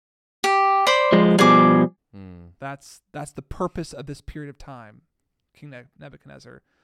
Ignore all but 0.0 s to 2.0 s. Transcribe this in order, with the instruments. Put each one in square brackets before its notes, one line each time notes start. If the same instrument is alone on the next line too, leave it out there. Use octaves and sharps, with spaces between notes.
[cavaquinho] G4
C5 D5 B5
[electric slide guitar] F3 G#3
[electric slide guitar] B2 F3 G3 [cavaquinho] G#4 D6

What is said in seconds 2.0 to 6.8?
Mm. That's that's the purpose of this period of time, King Nebuchadnezzar,